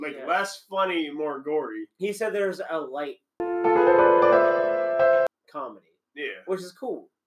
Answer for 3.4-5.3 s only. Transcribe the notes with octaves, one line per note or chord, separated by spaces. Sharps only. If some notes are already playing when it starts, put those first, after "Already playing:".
Already playing: F4 A4
F4 A4
G#4 B4
A4 C5
B4 D5
D5
C5 E5
C5 E5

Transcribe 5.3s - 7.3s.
comedy, Yeah, which is cool